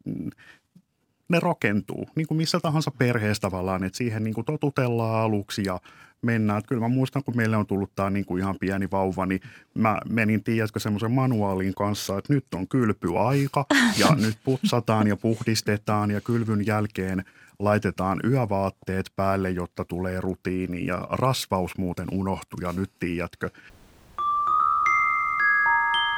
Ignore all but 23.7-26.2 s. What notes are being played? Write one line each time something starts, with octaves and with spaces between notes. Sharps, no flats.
D6
D#6
E6
C7
G#6
A#5
G7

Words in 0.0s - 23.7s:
ne rakentuu, niin kuin missä tahansa perheessä tavallaan, että siihen niin kuin totutellaan aluksi ja mennään. Että kyllä mä muistan, kun meille on tullut tämä niin kuin ihan pieni vauva, niin mä menin, tiedätkö, semmoisen manuaalin kanssa, että nyt on kylpyaika ja nyt putsataan ja puhdistetaan ja kylvyn jälkeen laitetaan yövaatteet päälle, jotta tulee rutiini ja rasvaus muuten unohtuu ja nyt tiedätkö,